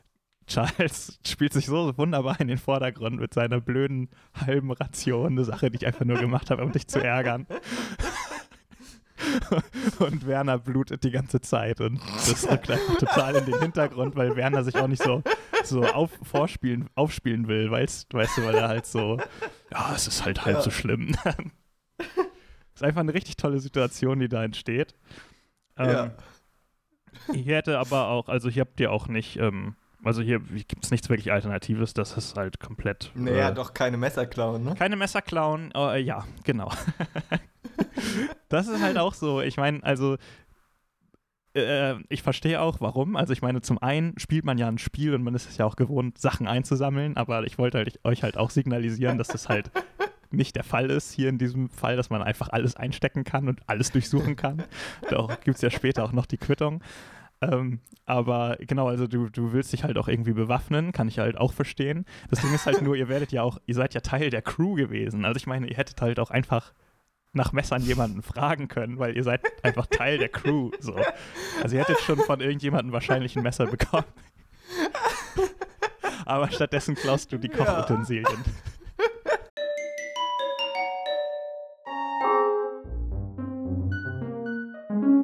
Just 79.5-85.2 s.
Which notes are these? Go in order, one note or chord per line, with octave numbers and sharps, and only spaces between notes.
D5
C7
B6
B5
C#5
A#5
F#5
D5
C#4 A#5
C4 G#4 G5
A#1
G2
C4
F#2
G2
F#6
C3
A#3
F#6
D#5
G#3
C#4